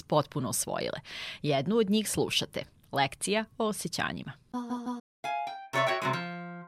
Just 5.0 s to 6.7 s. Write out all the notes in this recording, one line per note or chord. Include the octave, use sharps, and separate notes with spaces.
F5 G#5
G5
C3 G4 C#5 D5 E5
F#4 C#5 E5 G5
C3 F#3 G#3
F3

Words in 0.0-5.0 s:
potpuno osvojile. Jednu od njih slušate. Lekcija o osjećanjima.